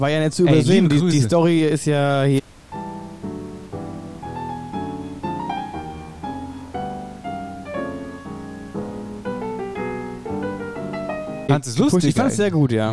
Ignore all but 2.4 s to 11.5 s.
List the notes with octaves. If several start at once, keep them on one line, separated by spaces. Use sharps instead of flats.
G#2 E3 G3 A5
G2 D3 F#3 A3
G#1 G2 E3 G3 B3
E1 E2 B2 G#5
A5
G#5
F#2 D3 F#3 A3 C#4 G#5
F#1 F2 D3 F3 G#3 A5
A#5
G5
G#5
E1 D#2 D#3 G5
F1 F2 C#3 G#5
D2 D3 G3 B3 F#5
F#2 D#3 G3 F5
D5
F2 C#3 F3 A3 C#5
F#2 D#3 G#3
A#1 G#2 F3 G#3 B3
B1 B2 G3 B4
A4
G4
C2 B2 F#3 B3 G#4
G#1 G2 D3 G3 A#3 A4
B4
A#4
G1 G2 D3 F#3 A#3 E5
E5
D#5
C3 D#3 G#3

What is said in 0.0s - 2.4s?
War ja nicht zu Ey, übersehen. liebe die, die. Story ist ja hier.